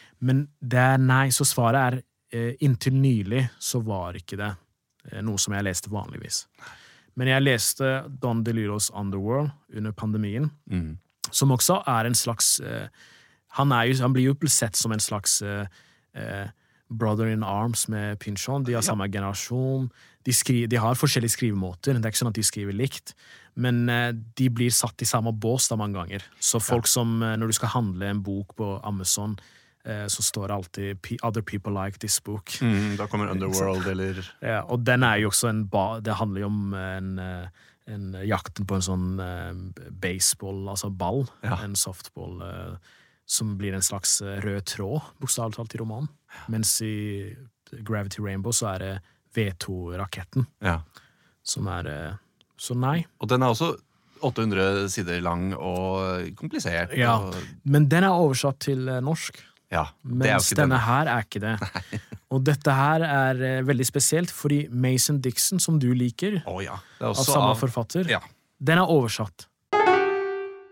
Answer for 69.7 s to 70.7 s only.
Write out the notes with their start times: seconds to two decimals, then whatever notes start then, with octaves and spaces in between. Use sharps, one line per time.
69.73 G#4
69.80 A4
69.86 F#4
69.93 G4